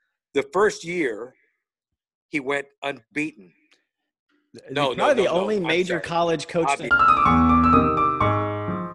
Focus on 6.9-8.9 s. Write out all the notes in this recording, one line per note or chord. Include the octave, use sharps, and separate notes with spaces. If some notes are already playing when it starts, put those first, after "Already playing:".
F6
E6
D#6
D6
E2 C#6
D6
E6
C3 D#3 D#6
D6
G#2 C#6
F3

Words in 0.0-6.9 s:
The first year, he went unbeaten. No, no, no, the no. only I'm major college coach Obvious.